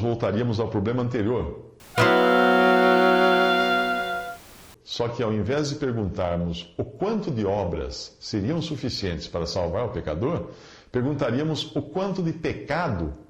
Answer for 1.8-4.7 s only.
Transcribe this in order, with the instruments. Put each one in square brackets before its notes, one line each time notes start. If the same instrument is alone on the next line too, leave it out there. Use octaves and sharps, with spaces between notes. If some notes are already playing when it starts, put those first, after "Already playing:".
[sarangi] F#3 [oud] B3 E4 C5 [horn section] B4 F5